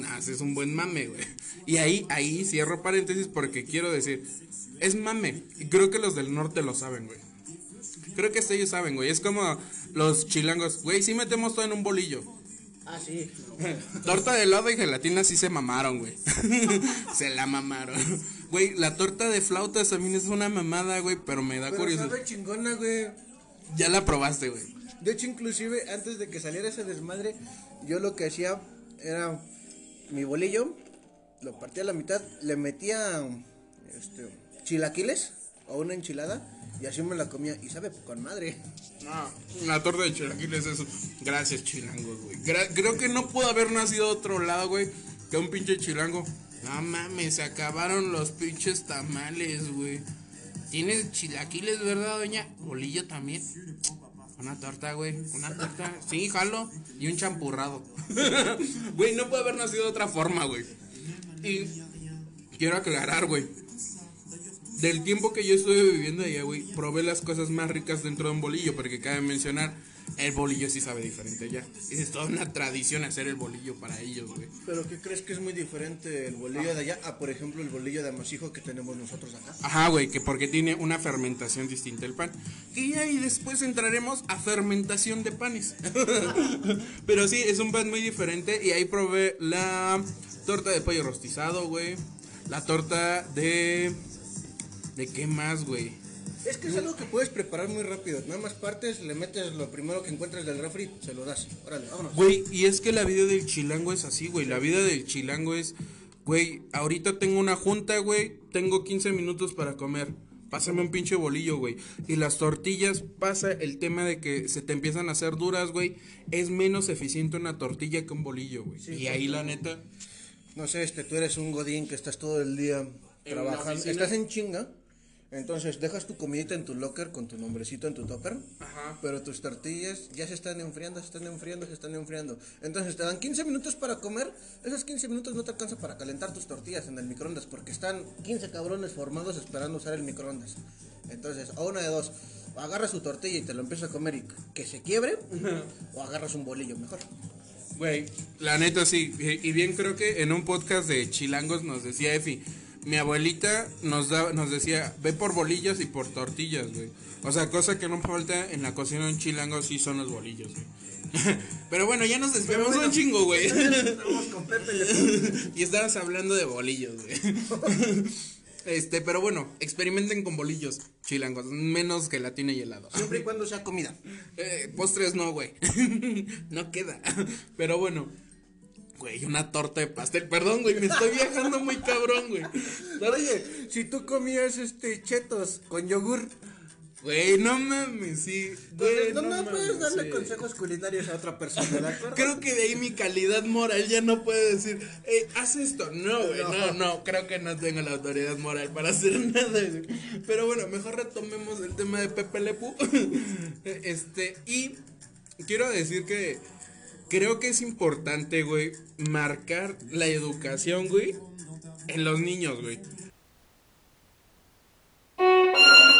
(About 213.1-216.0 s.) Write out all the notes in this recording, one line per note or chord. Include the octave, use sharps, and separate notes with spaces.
F#4
F6